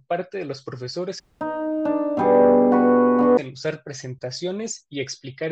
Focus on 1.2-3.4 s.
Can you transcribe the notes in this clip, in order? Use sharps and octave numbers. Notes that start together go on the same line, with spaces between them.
D#4
D4
B2 G3 G#4
F#4 B4
B3 D4 F#4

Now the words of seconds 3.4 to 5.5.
en usar presentaciones y explicar